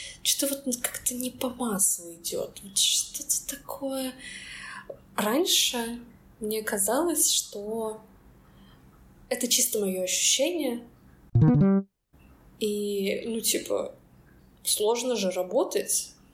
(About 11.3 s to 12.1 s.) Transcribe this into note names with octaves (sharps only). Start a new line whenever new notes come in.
A#2
D#3
B3
D3
G3